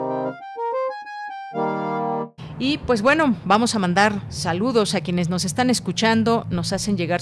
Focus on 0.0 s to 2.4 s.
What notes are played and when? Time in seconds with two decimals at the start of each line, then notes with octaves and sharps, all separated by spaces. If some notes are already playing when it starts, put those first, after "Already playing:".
Already playing: C3 D#3 G3 C4 D#4
0.09 G5
0.24 F5
0.41 G5
0.57 A#4
0.73 C5
0.89 G#5
1.05 G#5
1.30 G5
1.54 D#3 G3 A#3 F5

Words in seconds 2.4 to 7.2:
Y pues bueno, vamos a mandar saludos a quienes nos están escuchando, nos hacen llegar